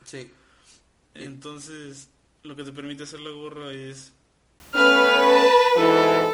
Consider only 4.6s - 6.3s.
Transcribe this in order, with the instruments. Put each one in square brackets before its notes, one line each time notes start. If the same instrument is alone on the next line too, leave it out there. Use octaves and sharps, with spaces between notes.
[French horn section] A3 B3 C#4 [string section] B4 [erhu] F6
[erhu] A5
[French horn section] G#2 B2 E3 [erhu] A4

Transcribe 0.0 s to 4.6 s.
Sí, Entonces lo que te permite hacer la gorra es